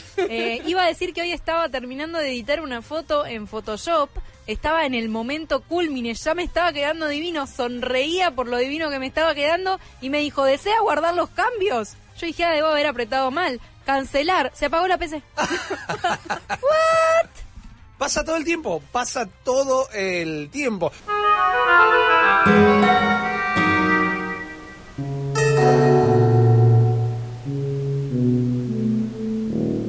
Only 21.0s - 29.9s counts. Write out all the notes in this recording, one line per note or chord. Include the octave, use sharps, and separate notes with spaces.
G#4
D#5
F#4
B4
F4
A4
B4
E4
G3
G#3 B4 D#5 F#5
C#5
A#4 F#5
G4
F#3 D#4 A#4
C#3
A4 D#5
D2 B2
A#2
C#3
B2
A3
D#1